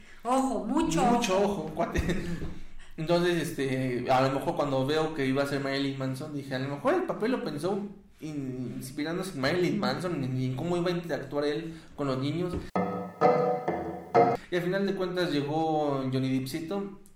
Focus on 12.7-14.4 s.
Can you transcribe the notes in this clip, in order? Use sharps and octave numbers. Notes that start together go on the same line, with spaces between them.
G2
D#3 G3 B3 D4
E2
C3 F3 A#3 C#4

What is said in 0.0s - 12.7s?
Ojo, mucho. Mucho ojo, cuate. Entonces, este, a lo mejor cuando veo que iba a ser Marilyn Manson, dije, a lo mejor el papel lo pensó in- inspirándose en Marilyn Manson y en cómo iba a interactuar él con los niños.